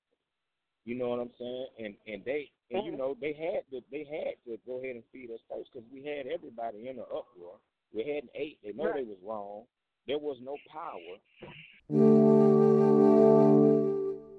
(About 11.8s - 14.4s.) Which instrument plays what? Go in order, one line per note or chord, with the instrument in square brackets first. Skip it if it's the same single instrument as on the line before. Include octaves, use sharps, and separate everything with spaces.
[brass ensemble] D3 A3 [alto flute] G4